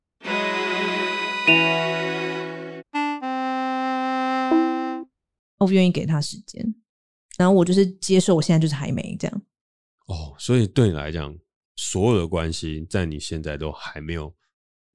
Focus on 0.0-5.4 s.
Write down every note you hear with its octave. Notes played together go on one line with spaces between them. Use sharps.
F#3 G#3 E4 B4 D#6
E3 C#4 F#4 D#7 F7
D4
C4
E4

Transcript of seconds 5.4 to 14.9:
我不愿意给他时间，然后我就是接受，我现在就是还没这样。哦，所以对你来讲，所有的关系在你现在都还没有